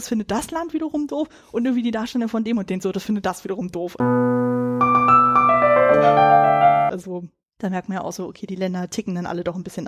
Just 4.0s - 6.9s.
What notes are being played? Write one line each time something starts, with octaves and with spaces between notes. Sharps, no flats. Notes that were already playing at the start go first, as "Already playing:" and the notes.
Already playing: B2 B3
D6
D6
E6
D6
E5
D5
C5
D3 A3 D5
F5
G5
F5
E5
F5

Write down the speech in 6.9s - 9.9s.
Also da merkt man ja auch so, okay, die Länder ticken dann alle doch ein bisschen